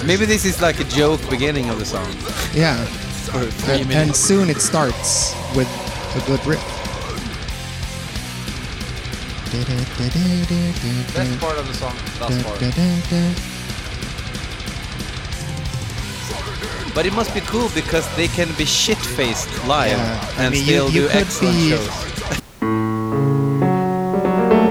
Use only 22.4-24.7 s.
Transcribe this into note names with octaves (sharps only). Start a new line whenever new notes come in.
A2
C#3
F#3
G3
F#3
A#3
A3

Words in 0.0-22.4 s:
Maybe this is like a joke beginning of the song. Yeah. And, and soon it starts with a good riff. Best part of the song thus far. But it must be cool because they can be shit-faced live Yeah, I and mean, still you, you do could excellent be, shows.